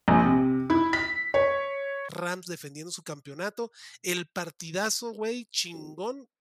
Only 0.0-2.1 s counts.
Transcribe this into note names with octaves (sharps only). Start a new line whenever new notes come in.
A#1
C3
E4
B6
C#5